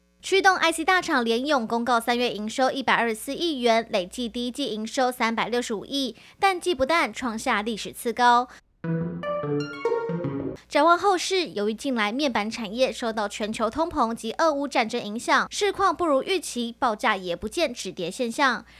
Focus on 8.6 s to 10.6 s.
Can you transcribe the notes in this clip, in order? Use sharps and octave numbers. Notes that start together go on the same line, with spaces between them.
E3
F2
D5
D3
F6
C#6
A#4
F3
C#3
A1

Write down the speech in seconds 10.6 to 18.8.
展望后市，由于近来面板产业受到全球通膨及俄乌战争影响，市况不如预期，报价也不见止跌现象。